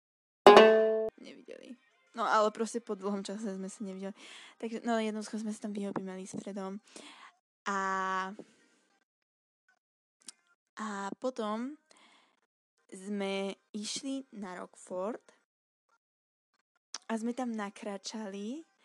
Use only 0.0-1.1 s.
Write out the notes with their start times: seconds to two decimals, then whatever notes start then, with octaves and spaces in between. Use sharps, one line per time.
0.46 G#3
0.57 A3